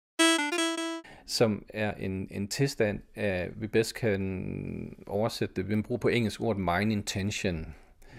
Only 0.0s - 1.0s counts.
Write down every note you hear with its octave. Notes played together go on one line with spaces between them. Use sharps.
E4
D4
F4
E4
E4